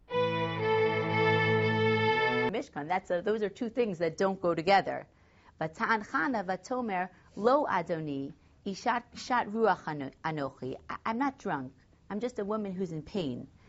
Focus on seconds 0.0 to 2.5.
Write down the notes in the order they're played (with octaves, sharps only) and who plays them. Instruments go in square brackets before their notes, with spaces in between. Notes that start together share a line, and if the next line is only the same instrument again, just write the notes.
[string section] A2 E3 B4
A4
A4
A4
B2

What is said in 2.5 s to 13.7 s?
Mishkan. That's a, those are two things that don't go together. V'ta'an chana v'tomer lo adoni ishat shat ruach anochi. I'm not drunk. I'm just a woman who's in pain.